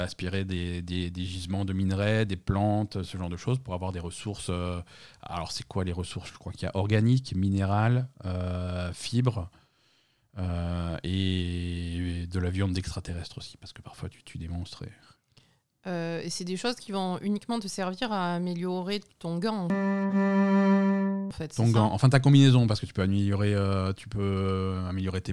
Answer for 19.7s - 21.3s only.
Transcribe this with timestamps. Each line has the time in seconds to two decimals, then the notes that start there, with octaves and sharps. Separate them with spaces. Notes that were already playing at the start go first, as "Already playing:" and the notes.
Already playing: G3
20.12 G3